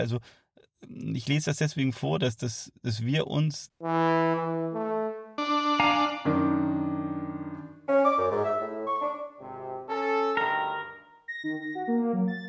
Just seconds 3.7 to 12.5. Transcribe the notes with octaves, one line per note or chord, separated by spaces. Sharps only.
E3
E3
A3
D4
F5 G#5 A#5
F#2 D#3 D4
C#4
D6
F#2
G#2
E5
A2
C#6
D4
G#1 C3
C#4 A4
D2 G2 D#3 A#4
A#6
D#3
A#6
F#4
A#3
F#3
A6